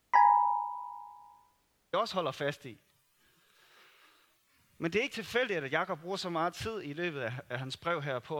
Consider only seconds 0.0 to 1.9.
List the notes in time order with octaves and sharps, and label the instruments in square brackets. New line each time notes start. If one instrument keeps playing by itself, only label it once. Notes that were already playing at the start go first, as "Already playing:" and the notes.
[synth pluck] G#5 A#5 B5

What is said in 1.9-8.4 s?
også holder fast i. Men det er ikke tilfældigt, at Jakob bruger så meget tid i løbet af, af hans brev her på